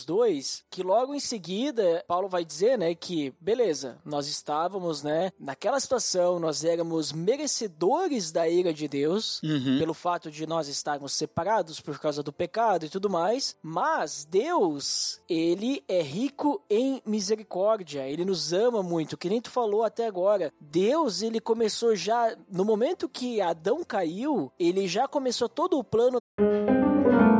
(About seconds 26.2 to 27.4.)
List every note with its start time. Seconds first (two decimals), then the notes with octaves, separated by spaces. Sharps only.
26.38 G#3
26.68 C4
26.82 D4
26.97 C#4
27.05 B3
27.12 A#3
27.19 A3